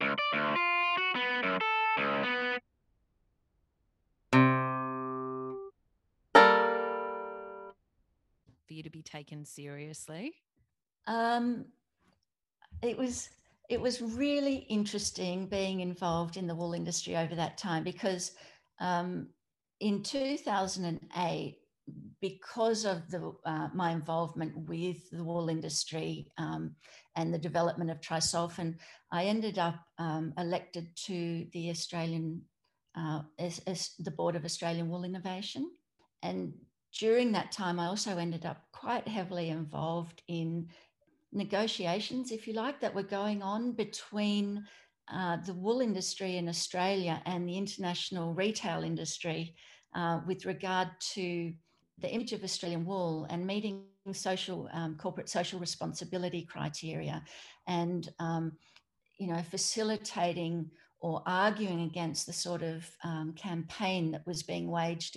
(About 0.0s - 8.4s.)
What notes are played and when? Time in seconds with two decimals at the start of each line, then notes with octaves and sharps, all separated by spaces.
0.01 C#2
0.18 D5
0.33 D2
0.56 F4
0.97 F#4
1.16 B3
1.43 F#2
1.61 A4
1.97 C#2
2.23 B3
4.33 C3
6.35 G3 A#3 A4 A#4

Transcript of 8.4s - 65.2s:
for you to be taken seriously? Um it was it was really interesting being involved in the wool industry over that time because um, in 2008 because of the, uh, my involvement with the wool industry um, and the development of Tri-Solfen, I ended up um, elected to the Australian, uh, as, as the board of Australian Wool Innovation. And during that time, I also ended up quite heavily involved in negotiations, if you like, that were going on between uh, the wool industry in Australia and the international retail industry uh, with regard to the image of Australian wool and meeting social um, corporate social responsibility criteria and um, you know facilitating or arguing against the sort of um, campaign that was being waged